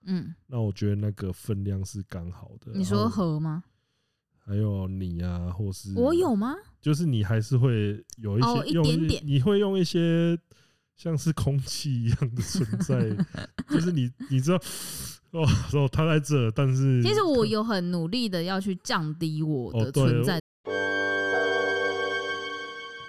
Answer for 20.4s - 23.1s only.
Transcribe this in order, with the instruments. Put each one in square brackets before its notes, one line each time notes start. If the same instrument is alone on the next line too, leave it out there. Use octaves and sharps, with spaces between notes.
[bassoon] G2 [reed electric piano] A4 [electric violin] C#6 G6
[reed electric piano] A#4 E5 F#5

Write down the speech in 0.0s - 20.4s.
嗯，那我觉得那个分量是刚好的。你说和吗？还有你啊，或是我有吗？就是你还是会有一些用，你会用一些。像是空气一样的存在，就是你， 你知道，哦，哦，他在这，但是其实我有很努力的要去降低我的存在。